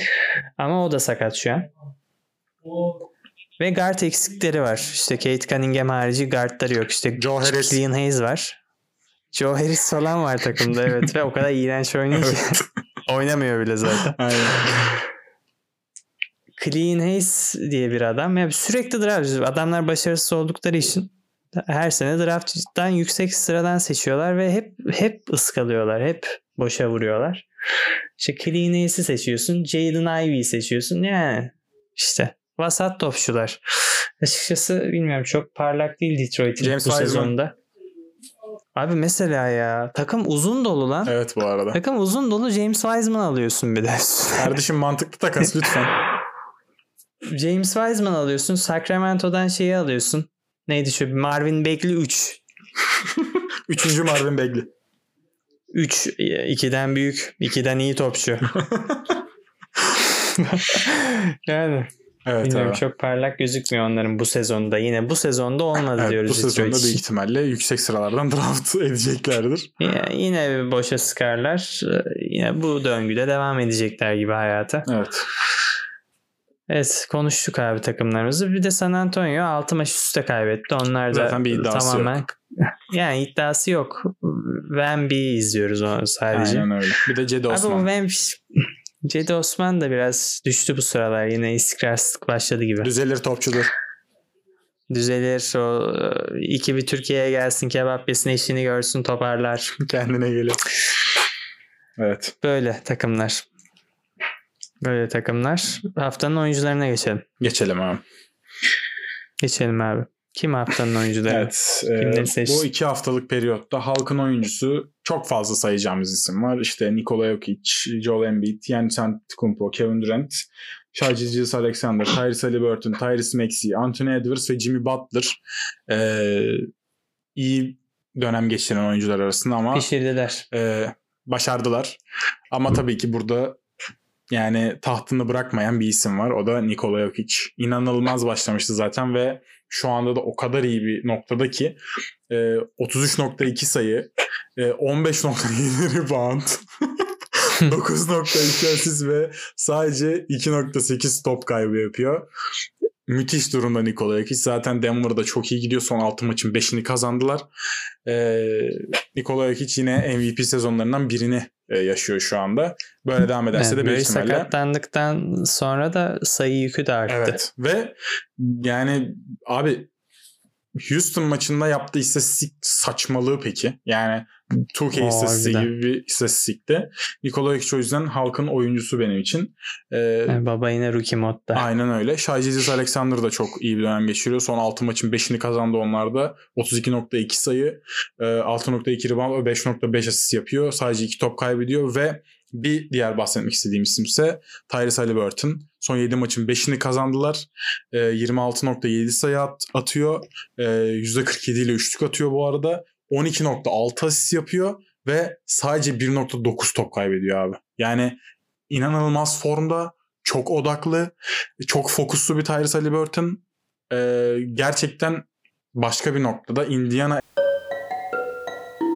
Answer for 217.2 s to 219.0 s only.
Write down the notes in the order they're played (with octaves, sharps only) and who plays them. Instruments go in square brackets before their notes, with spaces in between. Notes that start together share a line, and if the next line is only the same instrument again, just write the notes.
[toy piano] C#5
F5
F#5
B4
F5
E4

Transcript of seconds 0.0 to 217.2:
Ama o da sakat şu an. Ve guard eksikleri var. İşte Kate Cunningham harici guardları yok. İşte Joe Harris. Killian Hayes var. Joe Harris falan var takımda evet. Ve o kadar iğrenç oynuyor ki. Oynamıyor bile zaten. Aynen. Clean Hayes diye bir adam. Yani sürekli draft. Adamlar başarısız oldukları için her sene drafttan yüksek sıradan seçiyorlar ve hep hep ıskalıyorlar. Hep boşa vuruyorlar. İşte Hayes'i seçiyorsun. Jaden Ivey'i seçiyorsun. Yani işte vasat topçular. Açıkçası bilmiyorum çok parlak değil Detroit'in James bu Wiseman. sezonda. Abi mesela ya takım uzun dolu lan. Evet bu arada. Takım uzun dolu James Wiseman alıyorsun bir de. Kardeşim mantıklı takas lütfen. James Wiseman alıyorsun. Sacramento'dan şeyi alıyorsun. Neydi şu Marvin Bagley 3. Üçüncü Marvin Bagley. 3 2'den büyük, 2'den iyi topçu. yani Evet bilmiyorum çok parlak gözükmüyor onların bu sezonda. Yine bu sezonda olmadı Evet, diyoruz bu sezonda Detroit büyük için. ihtimalle yüksek sıralardan draft edeceklerdir. Yine, yine boşa sıkarlar. Yine bu döngüde devam edecekler gibi hayata. Evet. Evet konuştuk abi takımlarımızı. Bir de San Antonio 6 maç üstte kaybetti. Onlar da Zaten bir iddiası tamamen yani iddiası yok. Wemby'yi izliyoruz onu sadece. Aynen öyle. Bir de Cedi Abi Osman. Wemby Cedi Osman da biraz düştü bu sıralar. Yine istikrarsızlık başladı gibi. Düzelir topçudur. Düzelir. O iki bir Türkiye'ye gelsin kebap yesin eşini görsün toparlar. Kendine gelir. Evet. Böyle takımlar. Böyle takımlar. Haftanın oyuncularına geçelim. Geçelim abi. Geçelim abi. Kim haftanın oyuncuları? Evet. e, seçtin? bu iki haftalık periyotta halkın oyuncusu çok fazla sayacağımız isim var. İşte Nikola Jokic, Joel Embiid, Giannis Antetokounmpo, Kevin Durant, Shai Gilgeous Alexander, Tyrese Haliburton, Tyrese Maxey, Anthony Edwards ve Jimmy Butler. E, iyi dönem geçiren oyuncular arasında ama Pişirdiler. e, başardılar. Ama tabii ki burada yani tahtını bırakmayan bir isim var. O da Nikola Jokic. İnanılmaz başlamıştı zaten ve şu anda da o kadar iyi bir noktada ki e, 33.2 sayı, e, 15.7 rebound, 9.2 asist ve sadece 2.8 top kaybı yapıyor. Müthiş durumda Nikola Jokic. Zaten Denver'da çok iyi gidiyor. Son 6 maçın 5'ini kazandılar. Ee, Nikola Jokic yine MVP sezonlarından birini e, yaşıyor şu anda. Böyle devam ederse de büyük ihtimalle. sakatlandıktan sonra da sayı yükü de arttı. Evet ve yani abi Houston maçında yaptığı istatistik saçmalığı peki. Yani 2K Aa, istatistiği gibi bir istatistikte. Nikola Jokic o yüzden halkın oyuncusu benim için. Ee, Yani baba yine rookie modda. Aynen öyle. Shai Gilgeous Alexander da çok iyi bir dönem geçiriyor. Son 6 maçın 5'ini kazandı onlarda. 32.2 sayı, e, 6.2 rebound ve 5.5 asist yapıyor. Sadece 2 top kaybediyor ve bir diğer bahsetmek istediğim isim ise Tyrese Halliburton. Son 7 maçın 5'ini kazandılar. E, 26.7 sayı at- atıyor. E, %47 ile üçlük atıyor bu arada. 12.6 asist yapıyor ve sadece 1.9 top kaybediyor abi. Yani inanılmaz formda, çok odaklı, çok fokuslu bir Tyrese Halliburton. Ee, gerçekten başka bir noktada. Indiana